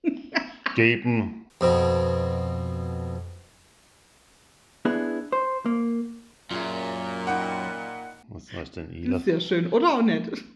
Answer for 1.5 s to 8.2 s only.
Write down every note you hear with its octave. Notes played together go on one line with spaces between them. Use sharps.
F2 B2
B3 D4 E4 G#4
C5
A#3
F#2 A#2 F4 G#4 E5
D#4 F#5 G5 B5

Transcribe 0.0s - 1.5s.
geben.